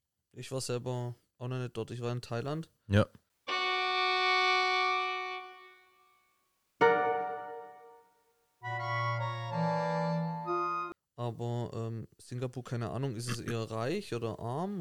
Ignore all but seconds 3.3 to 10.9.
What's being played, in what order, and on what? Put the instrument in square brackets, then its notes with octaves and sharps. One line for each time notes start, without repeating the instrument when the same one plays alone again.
[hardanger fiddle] F#4 D6
[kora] A#4 D5 F#5
[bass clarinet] A#2 [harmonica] F#4 B5
[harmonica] F5 B5 C#6
C#5 A#5
[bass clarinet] E3 [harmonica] A#3 D5 A5
[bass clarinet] F4 [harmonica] D#6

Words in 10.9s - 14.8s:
Aber ähm, Singapur, keine Ahnung, ist es eher reich oder arm?